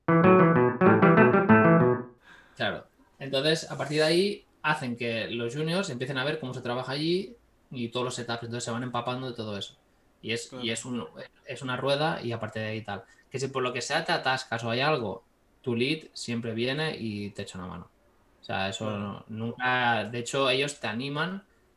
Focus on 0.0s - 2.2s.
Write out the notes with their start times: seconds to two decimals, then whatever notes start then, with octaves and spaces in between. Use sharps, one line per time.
0.08 E3
0.24 A2 F#3
0.39 E3
0.56 B2
0.81 F#3
0.86 A2 G3
1.02 E3 G3
1.17 B2 A3
1.33 G3
1.49 A2 A3
1.64 E3
1.80 B2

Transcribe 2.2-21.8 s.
Claro. Entonces, a partir de ahí, hacen que los juniors empiecen a ver cómo se trabaja allí y todos los setups. Entonces se van empapando de todo eso. Y es, y es, un, es una rueda y aparte de ahí tal. Que si por lo que sea te atascas o hay algo, tu lead siempre viene y te echa una mano. O sea, eso nunca. De hecho, ellos te animan